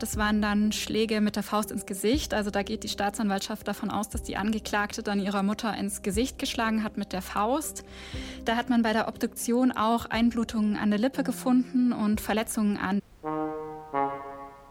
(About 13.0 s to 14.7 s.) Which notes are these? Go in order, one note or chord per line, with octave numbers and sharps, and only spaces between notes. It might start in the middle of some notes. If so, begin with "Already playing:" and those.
D#3
C#3